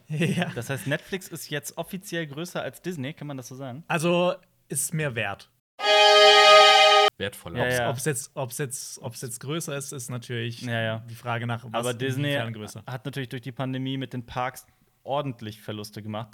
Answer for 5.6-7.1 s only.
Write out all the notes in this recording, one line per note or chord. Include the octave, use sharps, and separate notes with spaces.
G#4 D#5 G5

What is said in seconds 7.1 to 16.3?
Wertvoller. Ja, ja. Ob es jetzt, ob's jetzt, ob's jetzt größer ist, ist natürlich Ja, ja. die Frage nach, was Aber Disney hat natürlich durch die Pandemie mit den Parks ordentlich Verluste gemacht.